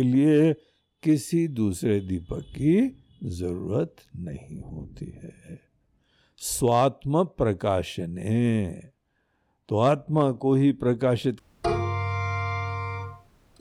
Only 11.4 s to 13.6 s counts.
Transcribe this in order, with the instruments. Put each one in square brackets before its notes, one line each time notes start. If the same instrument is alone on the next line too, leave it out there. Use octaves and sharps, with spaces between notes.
[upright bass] G2 C#3 [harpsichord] F4 G#4 [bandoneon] A#4 D6 [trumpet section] F5 C6